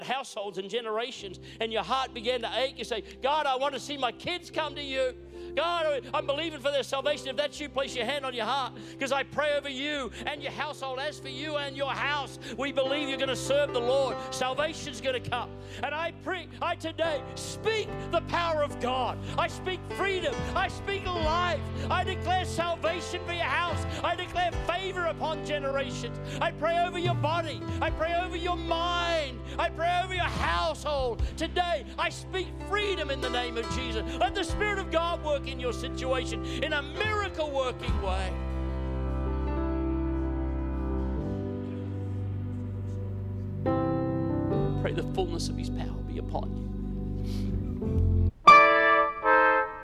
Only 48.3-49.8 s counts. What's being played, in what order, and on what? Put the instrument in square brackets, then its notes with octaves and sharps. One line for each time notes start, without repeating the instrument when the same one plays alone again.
[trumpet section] E4 A4 D5 [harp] D6
[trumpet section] D#4 A4 C5